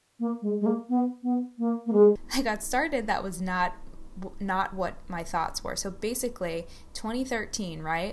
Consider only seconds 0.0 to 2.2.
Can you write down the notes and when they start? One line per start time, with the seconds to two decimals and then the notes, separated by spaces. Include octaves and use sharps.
0.20 A#3
0.42 G#3
0.61 G#3
0.66 A#3
0.89 B3
1.23 B3
1.58 A#3
1.86 A#3
1.93 G#3